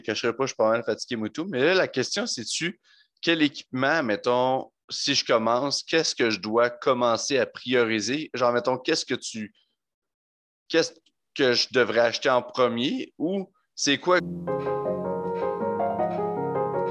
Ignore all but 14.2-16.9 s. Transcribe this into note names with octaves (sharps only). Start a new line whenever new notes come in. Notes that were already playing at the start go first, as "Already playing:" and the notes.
Already playing: F2 D#3
C#3 G#4 C5
G#4 C5
F#2 C5 D#5
A#4 C#5
F#3 A#4
G#4 C5
G#2 A#4 C#5
C#5 F5
F5
F3 D#5 F#5
G#4
C#3 A#4
G#4 C5
F#3 A#4 C#5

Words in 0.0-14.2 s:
cacherai pas, je suis pas mal fatigué, Moutou. Mais là, la question, c'est-tu quel équipement, mettons, si je commence, qu'est-ce que je dois commencer à prioriser? Genre, mettons, qu'est-ce que tu. Qu'est-ce que je devrais acheter en premier ou c'est quoi